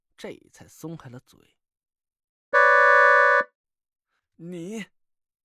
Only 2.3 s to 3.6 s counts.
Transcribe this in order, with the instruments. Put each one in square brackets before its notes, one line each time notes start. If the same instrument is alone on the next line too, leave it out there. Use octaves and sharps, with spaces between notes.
[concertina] B4 C#5 D5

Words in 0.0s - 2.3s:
这才松开了嘴。